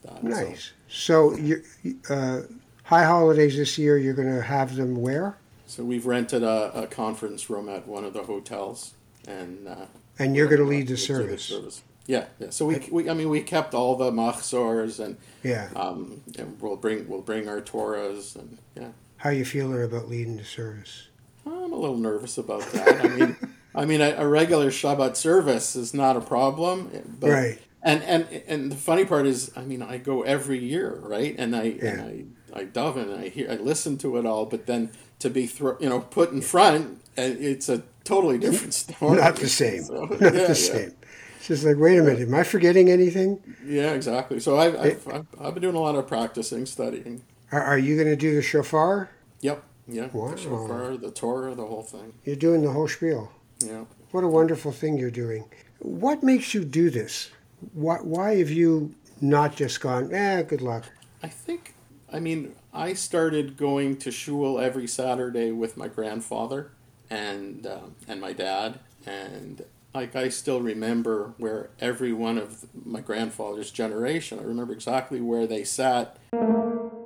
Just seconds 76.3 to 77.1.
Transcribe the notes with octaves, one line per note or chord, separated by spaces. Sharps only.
A#3
A3
A#3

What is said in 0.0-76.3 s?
that. So- nice. So you uh, high holidays this year. You're going to have them where? So, we've rented a, a conference room at one of the hotels, and uh, And you're going to lead the we'll do service. Yeah, yeah. So we, we, I mean, we kept all the machzors, and Yeah. um, and we'll bring, we'll bring our Torahs, and yeah. How you feeling about leading the service? I'm a little nervous about that. I mean, I mean, a, a regular Shabbat service is not a problem, but, Right. And and and the funny part is, I mean, I go every year, right? And I Yeah. and I I daven and I hear I listen to it all, but then to be thro- you know put in front, uh, it's a totally different story. Not the same. So, Not yeah, the yeah. same. It's just like, wait a minute, am I forgetting anything? Yeah, exactly. So I've I've, I've, I've been doing a lot of practicing, studying. Are, are you going to do the shofar? Yep. Yeah. Wow. The shofar, the Torah, the whole thing. You're doing the whole spiel. Yeah. What a wonderful thing you're doing. What makes you do this? Why, why have you not just gone, eh, good luck? I think, I mean, I started going to shul every Saturday with my grandfather and um, and my dad, and like I still remember where every one of my grandfather's generation. I remember exactly where they sat.